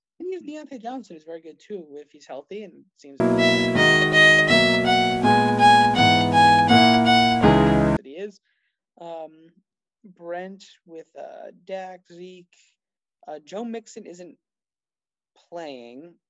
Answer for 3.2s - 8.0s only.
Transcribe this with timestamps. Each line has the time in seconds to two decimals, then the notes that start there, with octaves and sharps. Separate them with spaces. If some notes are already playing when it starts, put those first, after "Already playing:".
Already playing: B2 F#3 A#3 E4
3.39 E5
3.75 D#3 G#3 D#4 F#4 D#5
4.13 D#5
4.49 B2 F#3 A#3 E5
4.86 F#5
5.23 A#2 G#3 B3 G#5
5.59 G#5
5.96 G#2 E3 B3 F#5
6.33 G#5
6.69 A#2 A#3 E4 F#5
7.06 F#5
7.43 C#2 C#3 E3 G#3 D#4 G#4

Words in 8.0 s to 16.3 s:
that he is. Um, Brent with uh, Dak, Zeke, uh, Joe Mixon isn't playing.